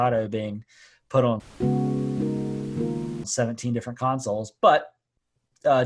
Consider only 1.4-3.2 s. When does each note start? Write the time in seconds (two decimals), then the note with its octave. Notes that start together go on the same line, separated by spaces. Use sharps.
1.60 C#3 G#3 B3 F#4
2.18 G#3 D#4 F#4 A#4
2.76 D#3 A#3 F4 A#4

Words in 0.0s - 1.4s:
Auto being put on